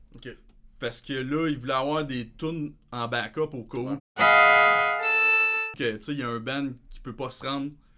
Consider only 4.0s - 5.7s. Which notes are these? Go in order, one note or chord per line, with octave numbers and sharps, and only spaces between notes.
G#4 D#5 F5 F#5 G#5 B5
A4 E6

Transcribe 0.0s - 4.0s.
Ok. Parce que là, ils voulaient avoir des tunes en backup au cas où Ouais.